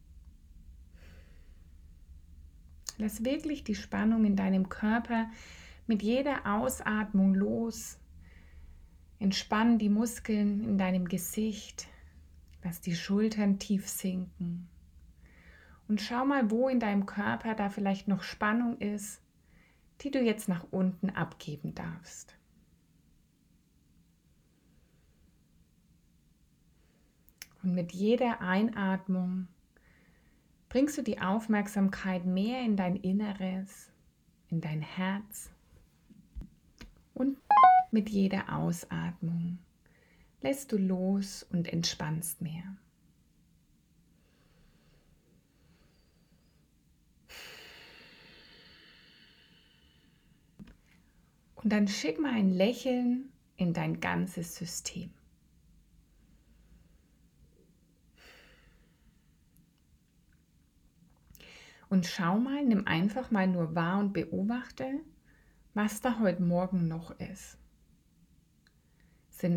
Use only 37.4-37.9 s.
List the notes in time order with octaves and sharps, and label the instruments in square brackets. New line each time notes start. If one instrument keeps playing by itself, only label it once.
[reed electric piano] G#5
C6
F#5